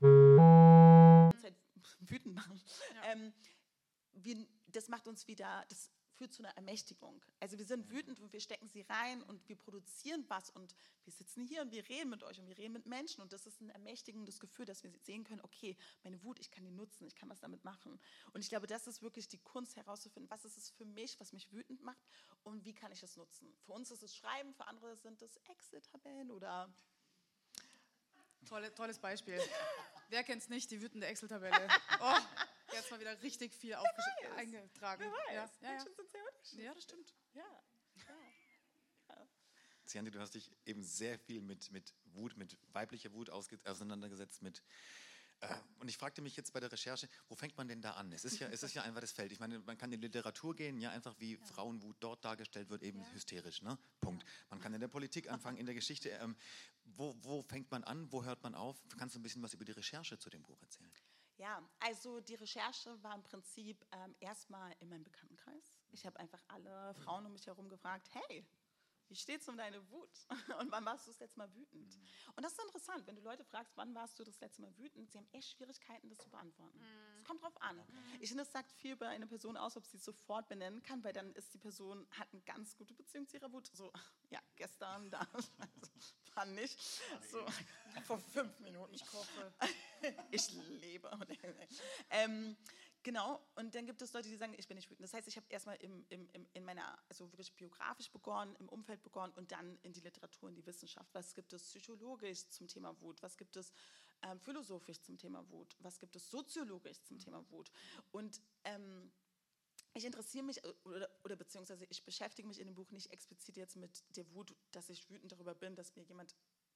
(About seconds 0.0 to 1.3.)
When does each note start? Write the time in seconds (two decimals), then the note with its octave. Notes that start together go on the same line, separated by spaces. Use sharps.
0.03 C#3
0.38 E3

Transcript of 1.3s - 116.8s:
uns halt wütend machen, ja. ähm, wir, das macht uns wieder, das führt zu einer Ermächtigung. Also wir sind wütend und wir stecken sie rein und wir produzieren was und wir sitzen hier und wir reden mit euch und wir reden mit Menschen und das ist ein ermächtigendes Gefühl, dass wir sehen können, okay, meine Wut, ich kann die nutzen, ich kann was damit machen. Und ich glaube, das ist wirklich die Kunst herauszufinden, was ist es für mich, was mich wütend macht und wie kann ich es nutzen. Für uns ist es Schreiben, für andere sind es Excel-Tabellen oder Tolle, tolles Beispiel. Wer kennt es nicht, die wütende Excel-Tabelle? Oh, jetzt mal wieder richtig viel eingetragen. Wer weiß. Ja, ja, Menschen sind sehr unterschiedlich. Ja, das stimmt. Ja. ja. Ziandi, du hast dich eben sehr viel mit, mit Wut, mit weiblicher Wut auseinandergesetzt, mit äh, und ich fragte mich jetzt bei der Recherche, wo fängt man denn da an? Es ist ja, es ist ja einfach das Feld. Ich meine, man kann in die Literatur gehen, ja, einfach wie ja. Frauenwut dort dargestellt wird, eben ja. hysterisch, ne? Punkt. Man kann in der Politik anfangen, in der Geschichte. Ähm, wo, wo fängt man an? Wo hört man auf? Kannst du ein bisschen was über die Recherche zu dem Buch erzählen? Ja, also die Recherche war im Prinzip ähm, erstmal in meinem Bekanntenkreis. Ich habe einfach alle Frauen um mich herum gefragt, hey, wie steht es um deine Wut? Und wann warst du das letzte Mal wütend? Mhm. Und das ist interessant, wenn du Leute fragst, wann warst du das letzte Mal wütend, sie haben echt Schwierigkeiten, das zu beantworten. Es mhm. kommt drauf an. Ich finde, es sagt viel über eine Person aus, ob sie es sofort benennen kann, weil dann ist die Person, hat eine ganz gute Beziehung zu ihrer Wut. So, ja, gestern, da, wann nicht. So, vor fünf Minuten. Ich koche. ich lebe. ähm, Genau, und dann gibt es Leute, die sagen, ich bin nicht wütend. Das heißt, ich habe erstmal im, im, im, in meiner, also wirklich biografisch begonnen, im Umfeld begonnen und dann in die Literatur, in die Wissenschaft. Was gibt es psychologisch zum Thema Wut? Was gibt es ähm, philosophisch zum Thema Wut? Was gibt es soziologisch zum Thema Wut? Und ähm, ich interessiere mich äh, oder, oder, beziehungsweise ich beschäftige mich in dem Buch nicht explizit jetzt mit der Wut, dass ich wütend darüber bin, dass mir jemand